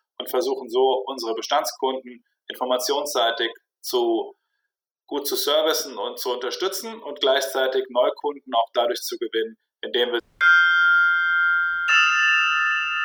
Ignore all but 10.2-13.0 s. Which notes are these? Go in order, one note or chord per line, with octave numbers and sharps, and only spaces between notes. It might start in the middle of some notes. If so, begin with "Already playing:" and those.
F6 G6 C7
D#6 E6 A6 E7 F7